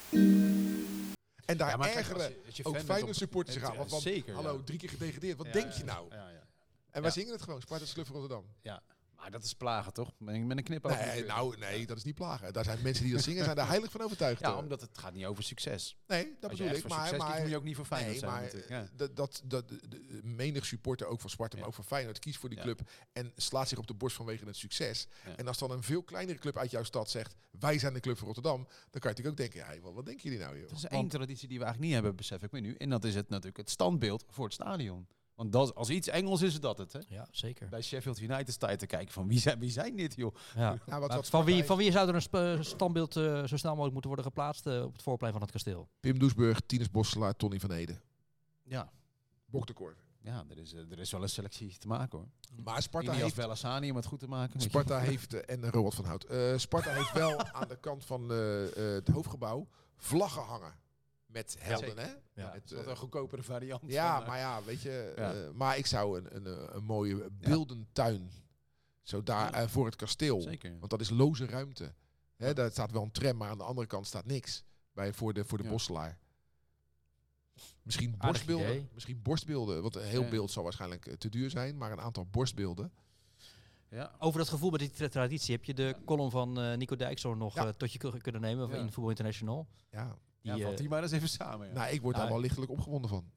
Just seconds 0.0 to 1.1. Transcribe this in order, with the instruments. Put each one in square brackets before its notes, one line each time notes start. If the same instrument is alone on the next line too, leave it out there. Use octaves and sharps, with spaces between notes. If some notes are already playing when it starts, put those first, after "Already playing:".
[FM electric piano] G3 A#3 D#4